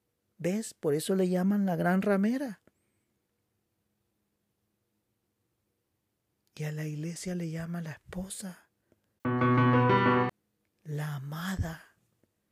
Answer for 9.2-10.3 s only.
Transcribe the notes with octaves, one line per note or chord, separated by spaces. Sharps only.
B2
B2
B2
B3
G3
B2